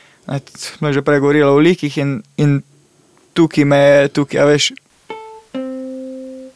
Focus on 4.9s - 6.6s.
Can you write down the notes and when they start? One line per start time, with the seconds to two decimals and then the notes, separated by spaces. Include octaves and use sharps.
5.10 A4
5.55 C4